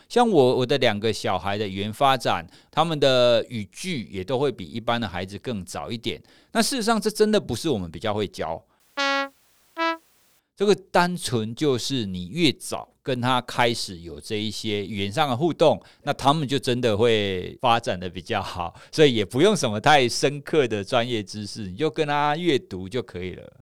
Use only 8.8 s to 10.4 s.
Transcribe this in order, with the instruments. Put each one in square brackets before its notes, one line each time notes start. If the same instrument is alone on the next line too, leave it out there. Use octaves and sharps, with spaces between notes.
[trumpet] C#4
E4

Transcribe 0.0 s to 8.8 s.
像我我的两个小孩的语言发展，他们的语句也都会比一般的孩子更早一点。那事实上，这真的不是我们比较会教。